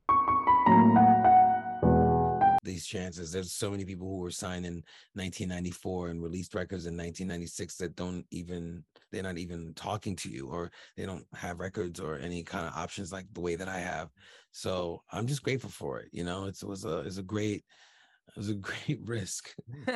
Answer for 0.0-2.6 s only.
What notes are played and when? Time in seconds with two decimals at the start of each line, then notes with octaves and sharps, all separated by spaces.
0.09 C#6
0.28 C#6
0.47 B5
0.66 A2 F#3 A#3 A#5
0.96 F#5
1.24 F#5
1.82 E2 B2 G#3
2.41 G5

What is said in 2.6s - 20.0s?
these chances. There's so many people who were signed in 1994 and released records in 1996 that don't even they're not even talking to you or they don't have records or any kind of options like the way that i have. So i'm just grateful for it you know? It's, it was a it's a great it was a great risk.